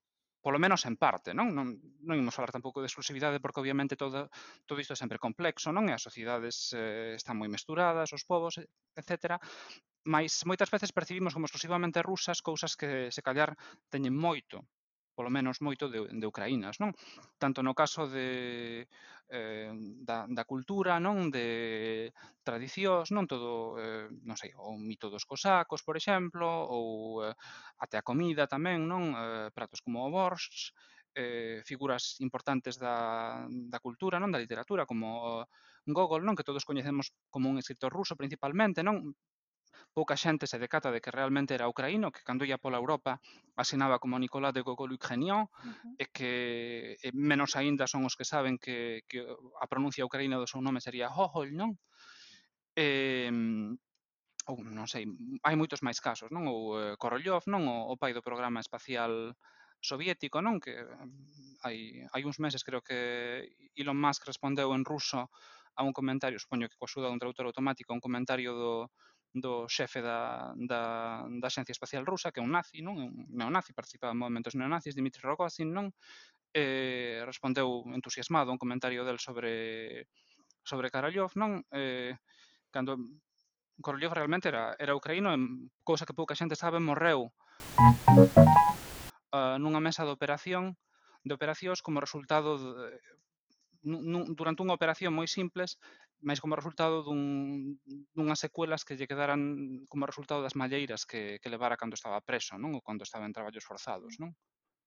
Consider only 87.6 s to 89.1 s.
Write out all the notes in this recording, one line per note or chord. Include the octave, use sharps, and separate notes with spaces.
E2 B2 A#3 G#5 B5
B2 G3 C#4 G5 A#5
A#4 C#5
G2 D#3 A#3 C#5 E5
G5 A#5
G#5 B5